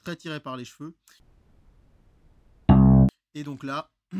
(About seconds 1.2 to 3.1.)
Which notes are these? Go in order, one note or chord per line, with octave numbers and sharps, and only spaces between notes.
C2